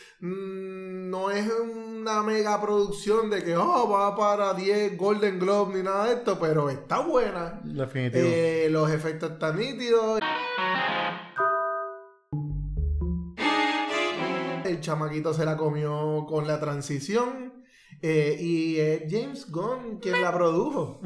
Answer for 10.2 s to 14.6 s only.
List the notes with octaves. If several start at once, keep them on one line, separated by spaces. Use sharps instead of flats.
D#4 F#4
B4
F#3
C4 G#4
F3 G#3
G4 E5 B5 D#6 F#6 G6
D3
G1
D2
F3
D4 D#4 G#4 A5 C7 C#7
F4 G#4 D5 E5
E3 F#3 C4 C#4 E4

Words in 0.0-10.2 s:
mm, no es una mega producción de que oh, va para 10 Golden Globe ni nada de esto, pero está buena. Definitivo. Eh, los efectos están nítidos,